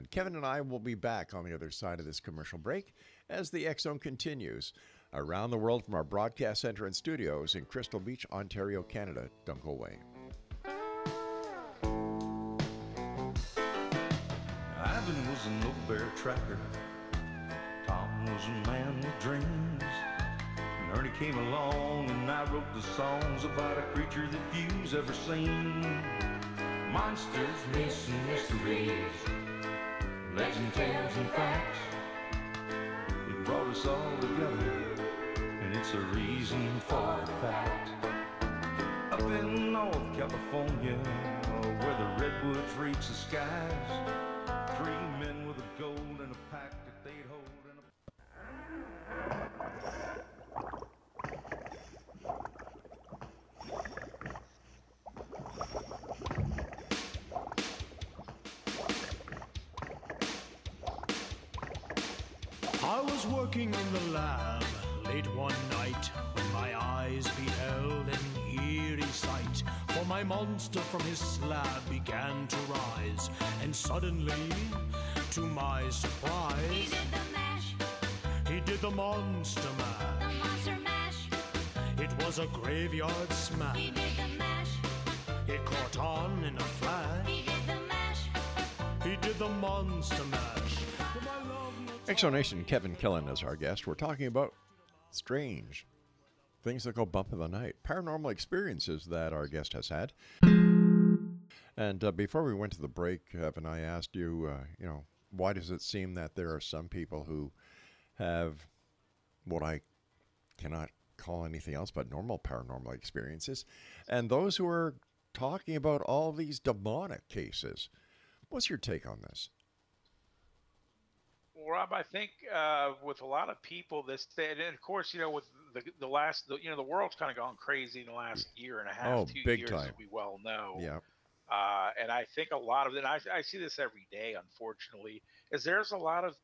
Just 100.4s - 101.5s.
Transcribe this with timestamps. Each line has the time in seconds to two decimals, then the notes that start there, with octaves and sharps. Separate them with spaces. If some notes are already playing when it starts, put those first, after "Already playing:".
100.43 F3 G#3